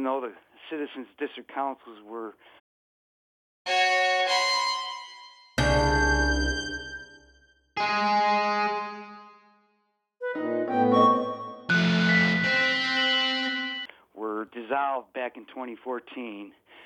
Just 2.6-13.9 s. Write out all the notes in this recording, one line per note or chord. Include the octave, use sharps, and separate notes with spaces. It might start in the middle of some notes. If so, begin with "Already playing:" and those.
F#4 C#5
B5 C6
C2 C#3 D4 G6
G#3 G#4
B4
A#2 D#4 D#5
A2 B3 C#4 G5
C4 D#5 C#6
F3 A3 F#6
B6
C4 C5
F#7